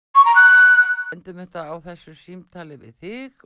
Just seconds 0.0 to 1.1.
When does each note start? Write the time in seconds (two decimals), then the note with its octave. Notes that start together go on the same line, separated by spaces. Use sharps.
0.15 C#6
0.25 A#5
0.35 F#6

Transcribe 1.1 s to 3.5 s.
endum þetta á þessu símtali við þig